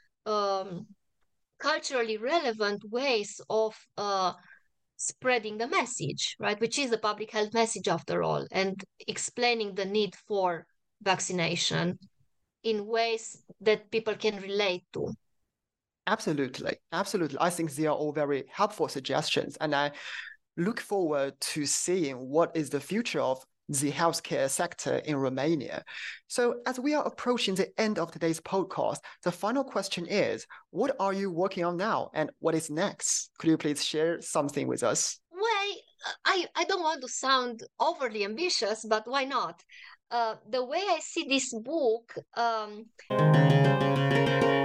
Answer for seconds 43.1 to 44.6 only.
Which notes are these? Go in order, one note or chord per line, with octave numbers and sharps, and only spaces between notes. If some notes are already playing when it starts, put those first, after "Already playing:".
Already playing: C3 G#3 C5
D#3
C#3
C#3
G3 C5
C#3
C#3
C#3 A#4
C#3 C5
C#3 A#4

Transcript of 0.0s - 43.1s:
um, culturally relevant ways of uh, spreading the message, right? Which is a public health message after all, and explaining the need for vaccination in ways that people can relate to. Absolutely. Absolutely. I think they are all very helpful suggestions. And I look forward to seeing what is the future of the healthcare sector in Romania. So, as we are approaching the end of today's podcast, the final question is What are you working on now and what is next? Could you please share something with us? Well, I, I don't want to sound overly ambitious, but why not? Uh, the way I see this book, um,